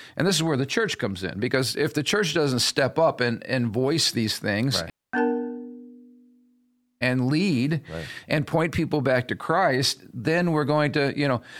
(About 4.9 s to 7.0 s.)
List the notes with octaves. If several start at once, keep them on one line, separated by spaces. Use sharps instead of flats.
B3 D4 A#4 A5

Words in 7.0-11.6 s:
and lead right. and point people back to Christ, then we're going to, you know.